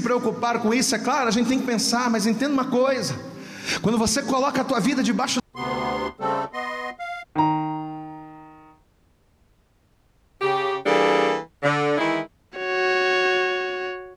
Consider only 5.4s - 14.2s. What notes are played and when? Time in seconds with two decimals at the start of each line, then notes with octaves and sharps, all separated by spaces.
5.56 D2 C3 B3 C6
6.20 C#3 G3 A3 C4 A4
6.53 B3 D#5 C6
6.99 F5
7.35 D#3 A#5
10.42 C#3 G4
10.85 E3 G3 A#3 D4 G#4 A4
11.63 D3
11.98 D#3 E3 G#3 E4
12.59 F#4 C#5